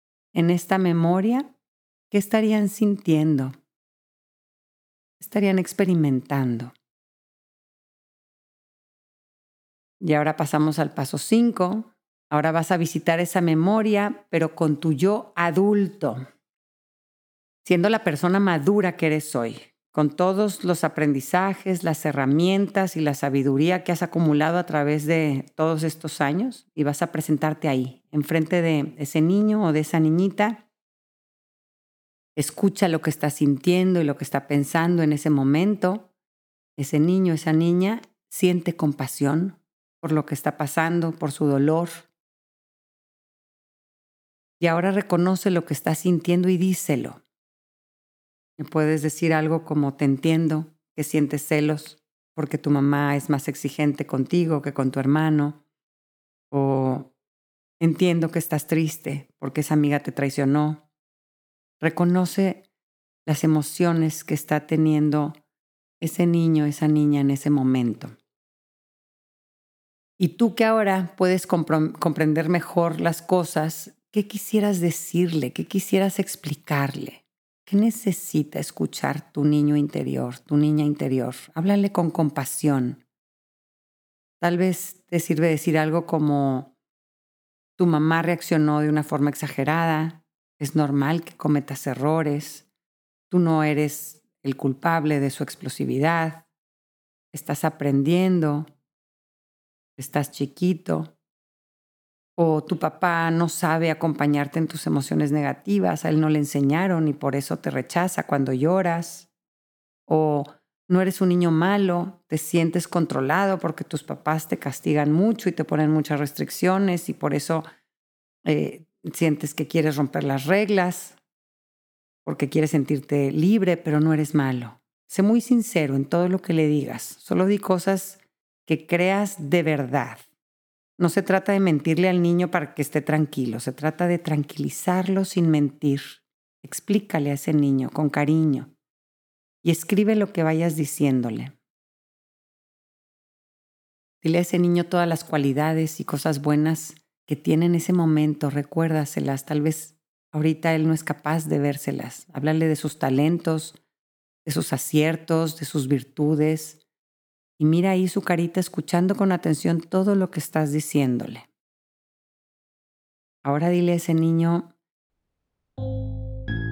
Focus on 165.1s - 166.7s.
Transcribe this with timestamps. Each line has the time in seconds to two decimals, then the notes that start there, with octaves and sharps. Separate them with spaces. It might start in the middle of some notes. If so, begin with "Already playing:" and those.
165.78 G#1 C4
166.48 A1 G#6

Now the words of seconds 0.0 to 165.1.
en esta memoria, ¿qué estarían sintiendo? ¿Qué estarían experimentando? Y ahora pasamos al paso 5. Ahora vas a visitar esa memoria, pero con tu yo adulto, siendo la persona madura que eres hoy con todos los aprendizajes, las herramientas y la sabiduría que has acumulado a través de todos estos años y vas a presentarte ahí, enfrente de ese niño o de esa niñita. Escucha lo que está sintiendo y lo que está pensando en ese momento. Ese niño, esa niña, siente compasión por lo que está pasando, por su dolor. Y ahora reconoce lo que está sintiendo y díselo. Me puedes decir algo como te entiendo, que sientes celos porque tu mamá es más exigente contigo que con tu hermano. O entiendo que estás triste porque esa amiga te traicionó. Reconoce las emociones que está teniendo ese niño, esa niña en ese momento. Y tú que ahora puedes comprender mejor las cosas, ¿qué quisieras decirle? ¿Qué quisieras explicarle? ¿Qué necesita escuchar tu niño interior, tu niña interior? Háblale con compasión. Tal vez te sirve decir algo como, tu mamá reaccionó de una forma exagerada, es normal que cometas errores, tú no eres el culpable de su explosividad, estás aprendiendo, estás chiquito, o tu papá no sabe acompañarte en tus emociones negativas, a él no le enseñaron y por eso te rechaza cuando lloras, o no eres un niño malo, te sientes controlado porque tus papás te castigan mucho y te ponen muchas restricciones y por eso eh, sientes que quieres romper las reglas, porque quieres sentirte libre, pero no eres malo. Sé muy sincero en todo lo que le digas. Solo di cosas que creas de verdad. No se trata de mentirle al niño para que esté tranquilo, se trata de tranquilizarlo sin mentir. Explícale a ese niño con cariño y escribe lo que vayas diciéndole. Dile a ese niño todas las cualidades y cosas buenas que tiene en ese momento, recuérdaselas. Tal vez ahorita él no es capaz de vérselas. Háblale de sus talentos, de sus aciertos, de sus virtudes. Y mira ahí su carita escuchando con atención todo lo que estás diciéndole. Ahora dile a ese niño